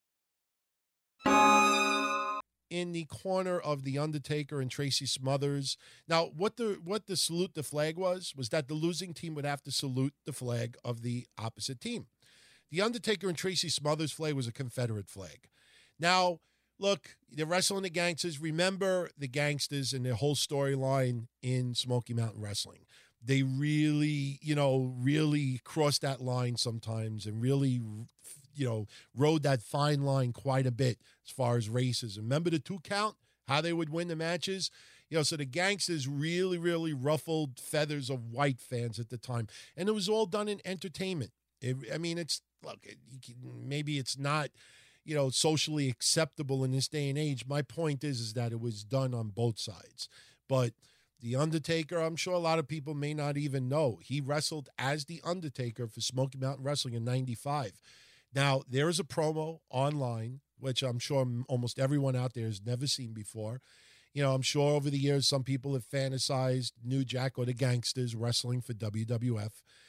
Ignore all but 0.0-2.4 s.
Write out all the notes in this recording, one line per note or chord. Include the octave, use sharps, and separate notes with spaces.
G#3 C#4 G4 C#5 D#6 E6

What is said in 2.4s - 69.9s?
in the corner of the Undertaker and Tracy Smothers. Now, what the what the salute the flag was was that the losing team would have to salute the flag of the opposite team. The Undertaker and Tracy Smothers flag was a Confederate flag. Now, look, they're wrestling the Gangstas. Remember the Gangstas and their whole storyline in Smoky Mountain Wrestling. They really, you know, really crossed that line sometimes and really, you know, rode that fine line quite a bit as far as races. Remember the two count? How they would win the matches? You know, so the Gangstas really, really ruffled feathers of white fans at the time. And it was all done in entertainment. It, I mean, it's look, maybe it's not, you know, socially acceptable in this day and age. My point is, is that it was done on both sides. But the Undertaker, I'm sure a lot of people may not even know. He wrestled as the Undertaker for Smoky Mountain Wrestling in '95. Now there is a promo online, which I'm sure almost everyone out there has never seen before. You know, I'm sure over the years some people have fantasized New Jack or the Gangstas wrestling for WWF.